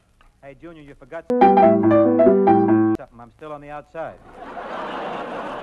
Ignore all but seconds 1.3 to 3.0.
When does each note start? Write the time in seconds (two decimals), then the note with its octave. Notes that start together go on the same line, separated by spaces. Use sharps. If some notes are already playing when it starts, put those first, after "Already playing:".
Already playing: B3
1.41 G3 G5
1.57 G5
1.62 A2 E5
1.83 A2
1.91 D5
2.05 B3
2.19 E5
2.26 G3
2.47 A2 G5
2.68 A2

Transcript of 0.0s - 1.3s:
Hey, Junior, you forgot